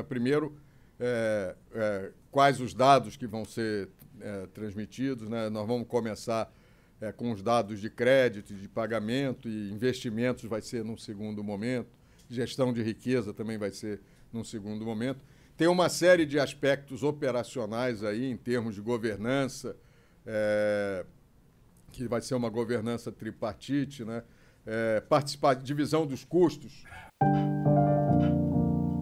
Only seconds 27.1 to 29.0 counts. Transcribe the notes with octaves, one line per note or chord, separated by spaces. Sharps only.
D3 G3 D4 G5
D3 G3 D4 D5
F5
D5
F5
F2 D3 A#3 D4 F5
F2 D3 A#3 D4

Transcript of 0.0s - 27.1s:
Primeiro, é, é, quais os dados que vão ser é, transmitidos. Né? Nós vamos começar é, com os dados de crédito, de pagamento e investimentos vai ser num segundo momento. Gestão de riqueza também vai ser num segundo momento. Tem uma série de aspectos operacionais aí em termos de governança, é, que vai ser uma governança tripartite, né? É, participar, divisão dos custos